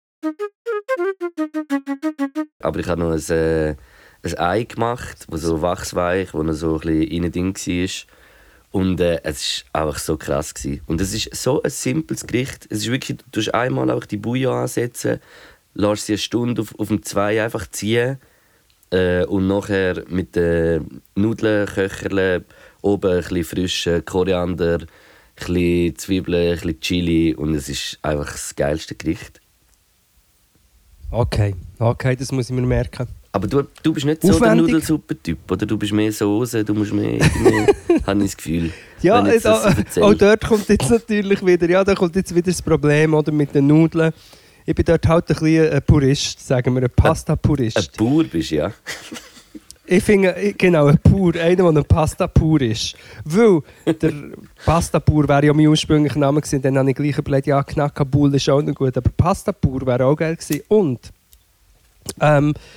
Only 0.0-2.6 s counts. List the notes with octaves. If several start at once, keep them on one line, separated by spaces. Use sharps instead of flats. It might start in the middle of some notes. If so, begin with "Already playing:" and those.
D#4
G#4
A#4
G#4
C5
F4
G4
F4
D#4
D#4
C#4
C#4
D#4
C#4
D#4